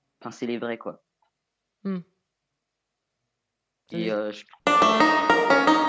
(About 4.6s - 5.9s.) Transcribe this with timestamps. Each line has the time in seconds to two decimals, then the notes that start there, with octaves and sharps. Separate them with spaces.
4.67 D4
4.82 A3
5.00 D#4
5.30 A#4
5.50 C#4
5.67 D#4